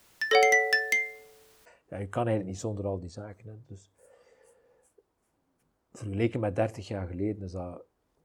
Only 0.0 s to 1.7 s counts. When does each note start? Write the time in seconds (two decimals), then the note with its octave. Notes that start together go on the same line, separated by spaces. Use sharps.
0.21 A6
0.31 A4 C#5 F#5 A#6
0.43 C7
0.52 B6
0.73 A6
0.92 C7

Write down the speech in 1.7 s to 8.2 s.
Ja, je kan eigenlijk niet zonder al die zaken. Hè. Dus, vergeleken met 30 jaar geleden is dat